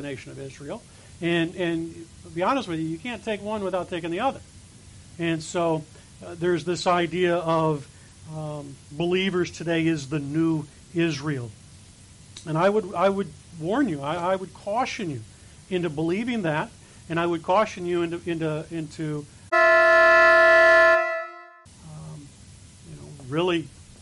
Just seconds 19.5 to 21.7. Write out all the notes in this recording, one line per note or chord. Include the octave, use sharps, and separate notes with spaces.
F4 E5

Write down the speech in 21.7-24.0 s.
um, you know, really